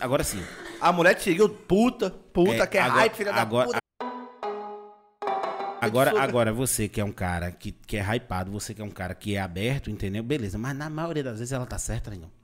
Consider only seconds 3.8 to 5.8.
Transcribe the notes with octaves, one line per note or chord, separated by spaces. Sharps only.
B3 B4
G#3 G#4
G#4
G3 G4
F#3 F#4
G3 G4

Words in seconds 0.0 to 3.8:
Agora sim. A mulher te seguiu, puta, puta, É, que é agora, hype, filha agora, da puta.